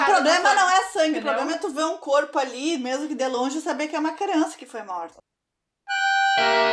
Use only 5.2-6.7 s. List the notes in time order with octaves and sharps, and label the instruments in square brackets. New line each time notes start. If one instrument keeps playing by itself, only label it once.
[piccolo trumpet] G5 [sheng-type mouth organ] F#6
[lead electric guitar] D3 E5 [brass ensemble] A#3 G4 A#4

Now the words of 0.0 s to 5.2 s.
Mas o problema não é sangue, Entendeu? o problema é tu ver um corpo ali, mesmo que de longe, e saber que é uma criança que foi morta.